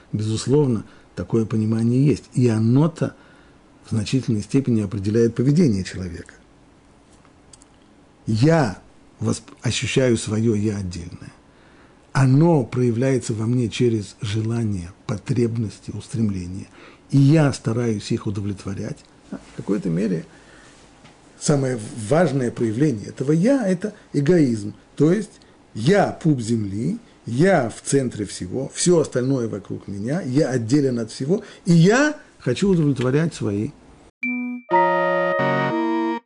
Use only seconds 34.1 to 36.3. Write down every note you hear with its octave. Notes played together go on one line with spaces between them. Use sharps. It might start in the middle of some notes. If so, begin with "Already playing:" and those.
B3 D7
F3 F4 C#5 D#5 A#5 B6
C#3 F#3 A#3
A#3 E4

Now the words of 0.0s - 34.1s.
безусловно, такое понимание есть. И оно-то в значительной степени определяет поведение человека. Я ощущаю свое «я» отдельное. Оно проявляется во мне через желания, потребности, устремления. И я стараюсь их удовлетворять. В какой-то мере самое важное проявление этого «я»– это эгоизм. То есть я пуп земли, я в центре всего, все остальное вокруг меня, я отделен от всего, и я хочу удовлетворять свои,